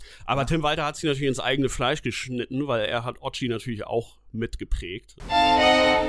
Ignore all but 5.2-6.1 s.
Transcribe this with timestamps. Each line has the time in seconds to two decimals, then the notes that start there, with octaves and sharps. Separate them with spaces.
5.32 C4 D#4 A4 F5 A5
5.61 D#5 F#5